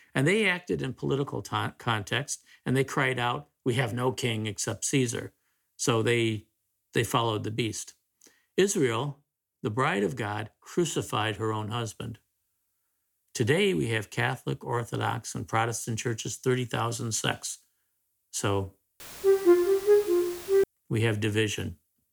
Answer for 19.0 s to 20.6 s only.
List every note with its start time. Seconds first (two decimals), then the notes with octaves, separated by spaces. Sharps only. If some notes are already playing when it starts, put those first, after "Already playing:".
19.24 G4
19.45 F4
19.66 G4
19.86 G#4
20.07 F4
20.48 G4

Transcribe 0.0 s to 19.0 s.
And they acted in political ta- context and they cried out, We have no king except Caesar. So they, they followed the beast. Israel, the bride of God, crucified her own husband. Today, we have Catholic, Orthodox, and Protestant churches, 30,000 sects. So